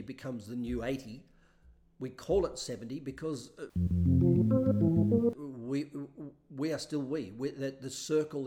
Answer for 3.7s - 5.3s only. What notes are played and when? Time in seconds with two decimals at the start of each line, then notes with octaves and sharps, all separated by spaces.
3.76 F2
3.91 F2
4.06 C3
4.21 F3
4.36 A2
4.51 C4
4.66 G#2
4.81 E3
4.96 G#2
5.11 A#3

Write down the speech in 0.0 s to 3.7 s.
becomes the new 80 we call it 70 because uh,